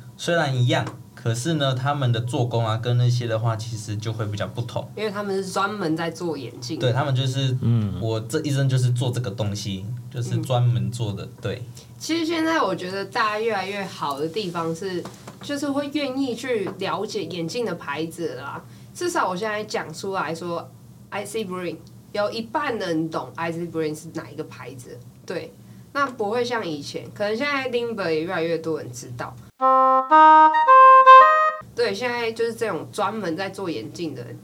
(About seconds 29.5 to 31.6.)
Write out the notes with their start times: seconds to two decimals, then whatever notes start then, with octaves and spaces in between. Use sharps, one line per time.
29.61 C4
30.11 D#4
30.53 A#5
30.67 C5
31.06 C5
31.21 D#5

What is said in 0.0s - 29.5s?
虽然一样，可是呢，他们的做工啊，跟那些的话，其实就会比较不同。因为他们是专门在做眼镜，对他们就是，嗯，我这一生就是做这个东西，就是专门做的。对，其实现在我觉得大家越来越好的地方是，就是会愿意去了解眼镜的牌子啦。至少我现在讲出来说，IC Brain 有一半的人懂 IC Brain 是哪一个牌子，对。那不会像以前，可能现在 Limber 也越来越多人知道。